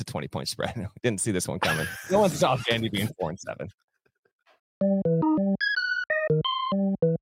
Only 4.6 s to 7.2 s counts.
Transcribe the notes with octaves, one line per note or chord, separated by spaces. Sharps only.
G3
E3
D#4
G3
G#6
F#6
D#5
D#3
C6
G3
E3